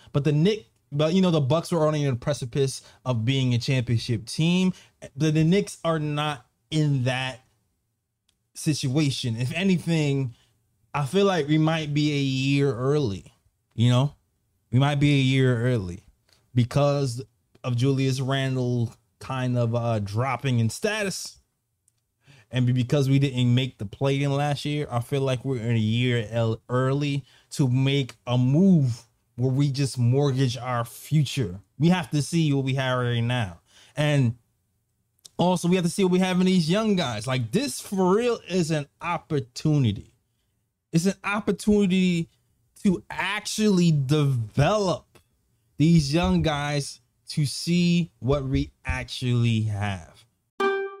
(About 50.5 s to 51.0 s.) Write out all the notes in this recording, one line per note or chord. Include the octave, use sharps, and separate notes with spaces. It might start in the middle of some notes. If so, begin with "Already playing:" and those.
G4